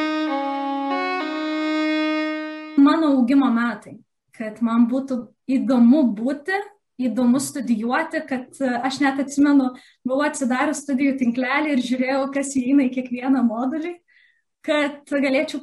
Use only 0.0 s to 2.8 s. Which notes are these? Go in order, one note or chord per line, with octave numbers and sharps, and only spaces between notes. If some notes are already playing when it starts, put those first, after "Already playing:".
Already playing: D#4
C#4
F#4
D#4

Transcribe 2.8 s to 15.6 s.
mano augimo metai, kad man būtų įdomu būti įdomu studijuoti, kad e, aš net atsimenu, buvau atsidarius studijų tinklelį ir žiūrėjau, kas įeina į kiekvieną modulį, kad galėčiau